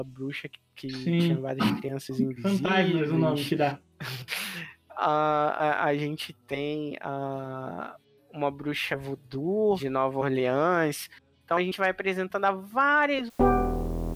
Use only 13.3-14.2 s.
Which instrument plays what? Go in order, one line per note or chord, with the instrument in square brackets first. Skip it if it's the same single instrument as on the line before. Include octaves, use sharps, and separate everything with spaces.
[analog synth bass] E1 [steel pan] B3 G4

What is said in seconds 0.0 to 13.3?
bruxa que, que tinha várias crianças invisíveis. Fantasmas o nome que dá. A, a, a gente tem a, uma bruxa voodoo de Nova Orleans. Então a gente vai apresentando a várias